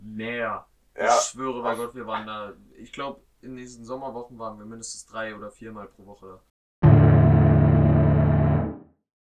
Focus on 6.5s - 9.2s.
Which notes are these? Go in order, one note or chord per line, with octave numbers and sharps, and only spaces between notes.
E2 A2 D3 F3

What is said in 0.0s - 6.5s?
Mehr. Ja, Ich schwöre bei Gott, wir waren da. Ich glaube, in diesen Sommerwochen waren wir mindestens drei oder viermal pro Woche